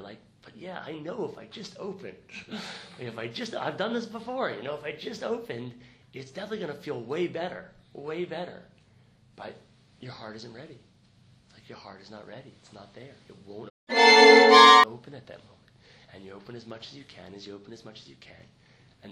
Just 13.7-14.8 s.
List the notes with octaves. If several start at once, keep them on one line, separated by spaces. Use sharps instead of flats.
A#3 C#4 A4 F#5 A6 C7
F#5 A#5 C6 D6 G#6 A#6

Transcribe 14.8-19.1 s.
open at that moment. And you open as much as you can, as you open as much as you can. And